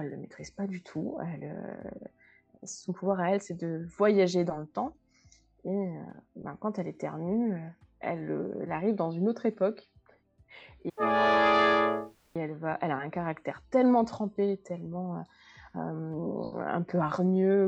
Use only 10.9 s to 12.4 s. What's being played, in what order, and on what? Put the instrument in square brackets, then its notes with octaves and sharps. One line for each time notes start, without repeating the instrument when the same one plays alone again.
[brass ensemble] A2 G#4 D5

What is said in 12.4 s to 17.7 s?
elle, va, elle a un caractère tellement trempé, tellement un peu hargneux,